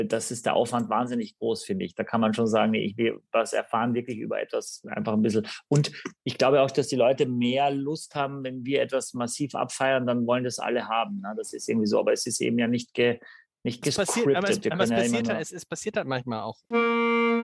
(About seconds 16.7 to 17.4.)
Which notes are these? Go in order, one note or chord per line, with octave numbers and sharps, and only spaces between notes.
A#3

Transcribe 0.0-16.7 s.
das ist der Aufwand wahnsinnig groß, finde ich. Da kann man schon sagen, nee, ich will was erfahren wirklich über etwas einfach ein bisschen. Und ich glaube auch, dass die Leute mehr Lust haben, wenn wir etwas massiv abfeiern, dann wollen das alle haben. Ne? Das ist irgendwie so, aber es ist eben ja nicht ge, nicht es passiert, aber, es, aber es, passiert halt, es, es, passiert halt manchmal auch